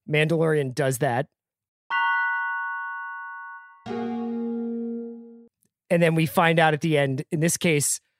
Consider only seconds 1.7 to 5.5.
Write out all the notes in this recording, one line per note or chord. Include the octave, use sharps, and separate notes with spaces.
A#5 C#6 F#6 B6 F7
A#3 F#4 G#4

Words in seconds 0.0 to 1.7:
Mandalorian does that.